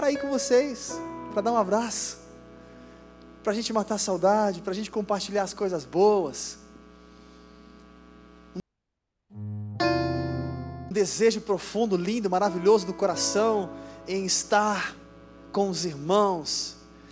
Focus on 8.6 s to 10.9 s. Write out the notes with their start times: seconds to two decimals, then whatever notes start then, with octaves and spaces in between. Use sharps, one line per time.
9.31 G#2
9.80 E2 C3 E4 F4 D5 D#7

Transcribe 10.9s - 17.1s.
desejo profundo, lindo, maravilhoso do coração em estar com os irmãos,